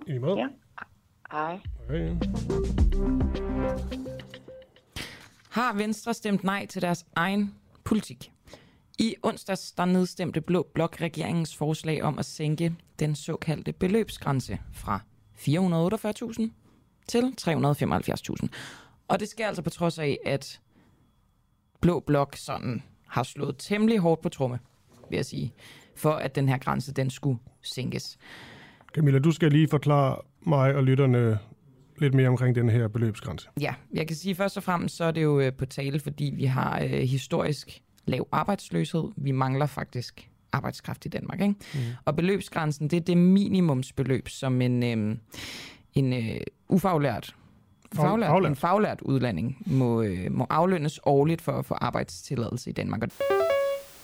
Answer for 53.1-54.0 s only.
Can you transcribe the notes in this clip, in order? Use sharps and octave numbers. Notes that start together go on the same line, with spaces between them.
C#5
G4
E5
C#5